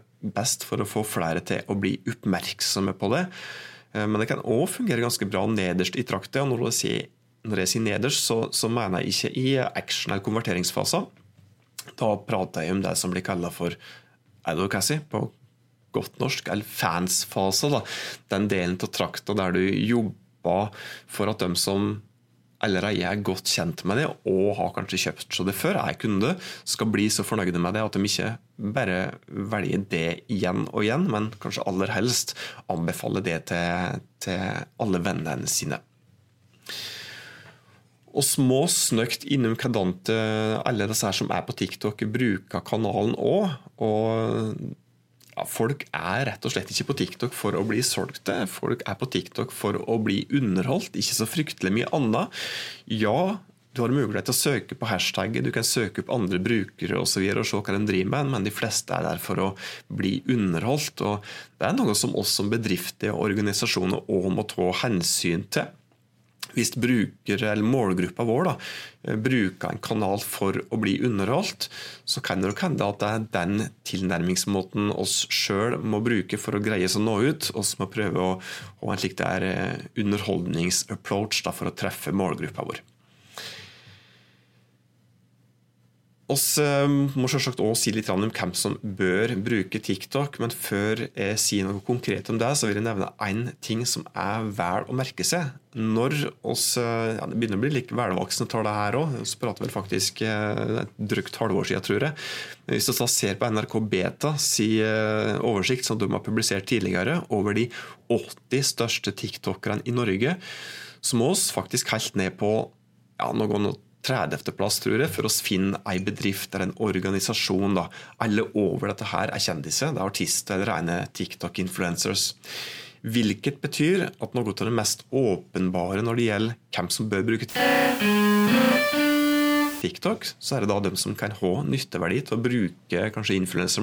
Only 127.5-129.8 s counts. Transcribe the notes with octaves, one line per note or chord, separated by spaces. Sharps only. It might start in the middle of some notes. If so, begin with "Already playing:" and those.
B3 C#4
G#3
A#3 C4
D5
D4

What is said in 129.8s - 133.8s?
TikTok, så er det da dem som kan ha nytteverdi til å bruke kanskje influencer